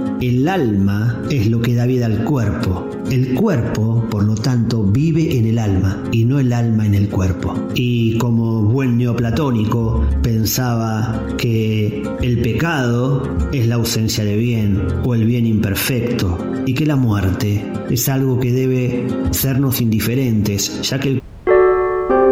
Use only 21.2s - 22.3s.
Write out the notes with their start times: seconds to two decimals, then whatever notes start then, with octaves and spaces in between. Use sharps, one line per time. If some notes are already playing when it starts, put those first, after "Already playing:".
21.47 F#4 A4 D5
22.10 C4 G4 C5 G5